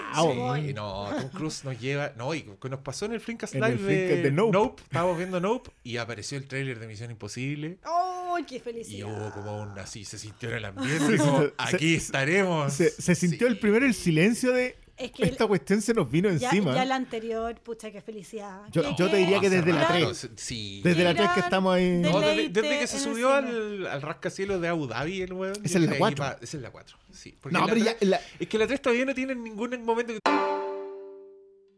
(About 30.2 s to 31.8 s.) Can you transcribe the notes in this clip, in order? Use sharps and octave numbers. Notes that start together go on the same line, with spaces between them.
G3 D4